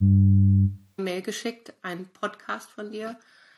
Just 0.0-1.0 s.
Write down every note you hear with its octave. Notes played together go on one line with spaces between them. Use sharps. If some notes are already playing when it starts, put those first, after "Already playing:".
Already playing: G2